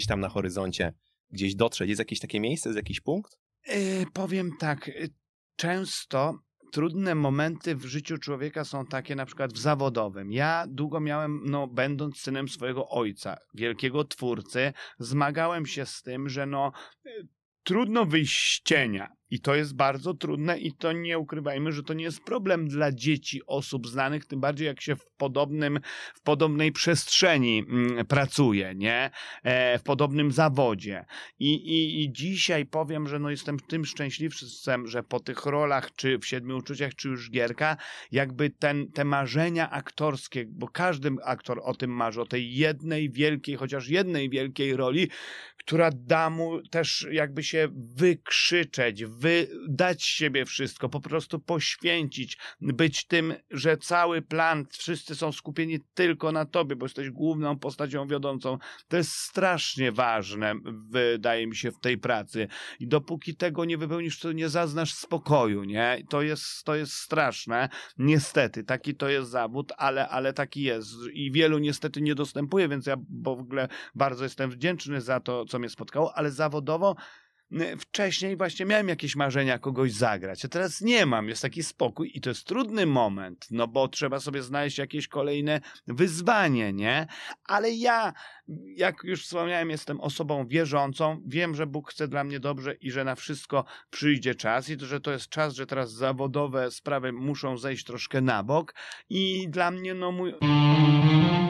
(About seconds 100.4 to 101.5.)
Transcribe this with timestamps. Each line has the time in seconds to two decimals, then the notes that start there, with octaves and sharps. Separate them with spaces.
100.42 D3
100.72 D#3
100.82 D3
101.02 D#3
101.22 F3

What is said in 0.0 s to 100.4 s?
tam na horyzoncie gdzieś dotrzeć? Jest jakieś takie miejsce, jest jakiś punkt? Yy, powiem tak, e, często trudne momenty w życiu człowieka są takie na przykład w zawodowym. Ja długo miałem, no będąc synem swojego ojca, wielkiego twórcy, zmagałem się z tym, że no trudno wyjść cienia. I to jest bardzo trudne i to nie ukrywajmy, że to nie jest problem dla dzieci, osób znanych, tym bardziej jak się w podobnym, w podobnej przestrzeni mm, pracuje, nie? E, w podobnym zawodzie. I, i, I dzisiaj powiem, że no jestem tym szczęśliwcem, że po tych rolach, czy w Siedmiu Uczuciach, czy już Gierka, jakby ten, te marzenia aktorskie, bo każdy aktor o tym marzy, o tej jednej wielkiej, chociaż jednej wielkiej roli, która da mu też jakby się wykrzyczeć, wydać siebie wszystko, po prostu poświęcić, być tym, że cały plan, wszyscy są skupieni tylko na tobie, bo jesteś główną postacią wiodącą. To jest strasznie ważne, wydaje mi się, w tej pracy. I dopóki tego nie wypełnisz, to nie zaznasz spokoju, nie? To jest, to jest straszne. Niestety, taki to jest zawód, ale, ale taki jest. I wielu niestety nie dostępuje, więc ja w ogóle bardzo jestem wdzięczny za to, co mnie spotkało, ale zawodowo wcześniej właśnie miałem jakieś marzenia kogoś zagrać, a teraz nie mam, jest taki spokój i to jest trudny moment, no bo trzeba sobie znaleźć jakieś kolejne wyzwanie, nie? Ale ja, jak już wspomniałem, jestem osobą wierzącą, wiem, że Bóg chce dla mnie dobrze i że na wszystko przyjdzie czas i to, że to jest czas, że teraz zawodowe sprawy muszą zejść troszkę na bok. I dla mnie, no mój